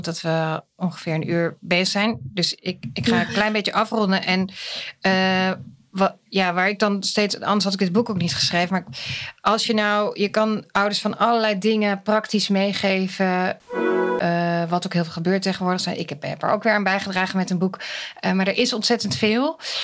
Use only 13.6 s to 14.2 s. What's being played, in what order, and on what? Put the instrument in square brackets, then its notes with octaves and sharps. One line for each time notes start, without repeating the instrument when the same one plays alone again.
[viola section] F#3 A#3 C#4 E4 B4